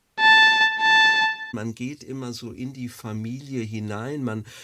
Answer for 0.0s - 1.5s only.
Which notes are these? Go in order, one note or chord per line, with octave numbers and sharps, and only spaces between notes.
A5
A5